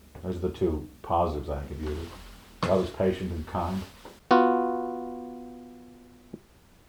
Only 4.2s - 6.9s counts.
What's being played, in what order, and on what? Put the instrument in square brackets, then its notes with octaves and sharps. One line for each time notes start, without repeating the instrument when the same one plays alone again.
[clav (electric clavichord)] B3 F4 F#4